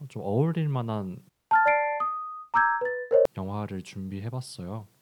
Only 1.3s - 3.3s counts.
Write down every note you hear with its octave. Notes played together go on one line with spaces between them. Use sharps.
A5 F6 A6
D5 A5 A6 C7 D7
D#6
A#5 D6 E6 G6 G#6
B4 A6
A#4 C5 C#5 D#5